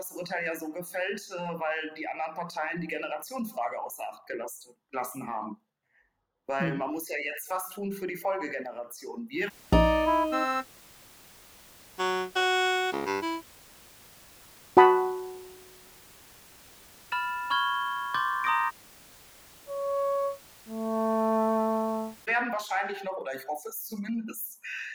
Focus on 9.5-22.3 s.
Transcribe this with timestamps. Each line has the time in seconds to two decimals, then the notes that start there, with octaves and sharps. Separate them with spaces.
9.72 A#1 D#4 D5
10.06 E4
10.32 C4 E6
11.99 F#3
12.36 F#4
12.92 C#2
13.06 G2
13.22 E4
14.77 F#4 F#5 A5 B5 D#6
17.12 B5 F6 A6 E7
17.50 B5 C#6 F6 G#6 G7
18.14 C6 D6 G6 A6
18.44 A#5 C6 D#6 G6 A#6 D7
19.69 C#5
20.69 A3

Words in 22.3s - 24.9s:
werden wahrscheinlich noch, oder ich hoffe es zumindest,